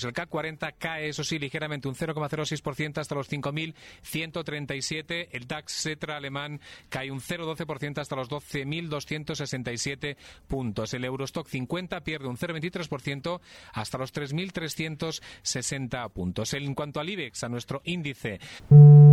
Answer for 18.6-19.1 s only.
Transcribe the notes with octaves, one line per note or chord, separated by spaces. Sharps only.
D3